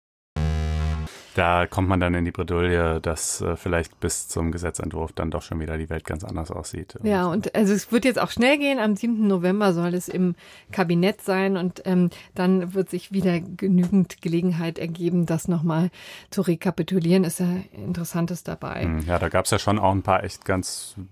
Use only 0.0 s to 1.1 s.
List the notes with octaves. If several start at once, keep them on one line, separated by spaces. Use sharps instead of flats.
D#2